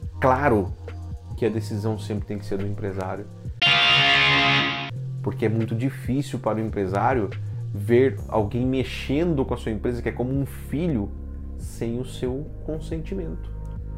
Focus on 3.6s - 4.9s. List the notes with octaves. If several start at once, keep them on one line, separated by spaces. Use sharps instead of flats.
C#3 F4